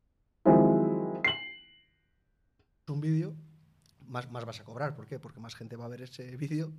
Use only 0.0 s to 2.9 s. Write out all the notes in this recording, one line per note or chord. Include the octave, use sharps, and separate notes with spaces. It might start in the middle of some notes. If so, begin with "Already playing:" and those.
D#3 F3 F#3 G#3 C4 E4
C7 F#7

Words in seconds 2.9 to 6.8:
un vídeo, más, más vas a cobrar. ¿Por qué? Porque más gente va a ver ese vídeo